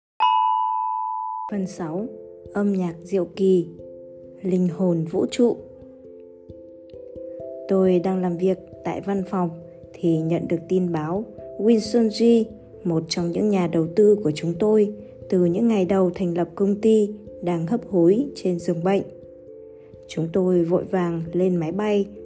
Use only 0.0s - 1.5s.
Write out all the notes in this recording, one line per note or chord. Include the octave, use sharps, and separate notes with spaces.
A5 B5